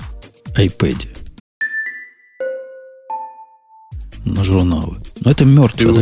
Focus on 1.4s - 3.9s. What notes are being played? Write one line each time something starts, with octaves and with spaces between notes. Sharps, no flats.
A6
B6
C5
A5